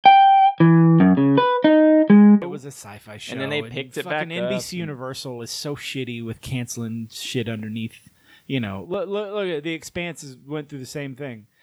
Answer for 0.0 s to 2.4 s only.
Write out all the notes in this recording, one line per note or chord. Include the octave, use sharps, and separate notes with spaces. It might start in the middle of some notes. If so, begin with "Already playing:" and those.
G5
E3
F#2
C#3
B4
D#4
G#3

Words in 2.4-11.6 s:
It was a sci-fi show, and then they picked it back fucking up NBC Universal is so shitty with canceling shit underneath. You know, look, look, look at the Expanses went through the same thing.